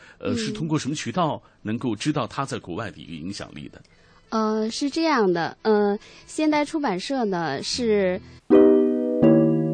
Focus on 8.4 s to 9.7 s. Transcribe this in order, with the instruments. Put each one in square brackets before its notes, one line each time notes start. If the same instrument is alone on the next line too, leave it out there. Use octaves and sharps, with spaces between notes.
[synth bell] B3 D#4 G4 B4 D#5
D#3 A#3 E4 G4 C#5